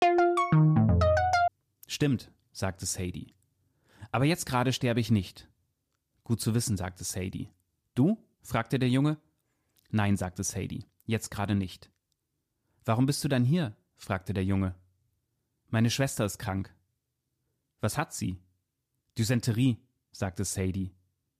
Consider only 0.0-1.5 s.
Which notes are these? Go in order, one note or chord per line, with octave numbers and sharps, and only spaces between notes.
F4
F5
C#6
D#3
A2
F2
D#5
F#5
F5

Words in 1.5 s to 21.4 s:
Stimmt, sagte Sadie. Aber jetzt gerade sterbe ich nicht. Gut zu wissen, sagte Sadie. Du? fragte der Junge. Nein, sagte Sadie. Jetzt gerade nicht. Warum bist du dann hier? fragte der Junge. Meine Schwester ist krank. Was hat sie? Dysenterie, sagte Sadie.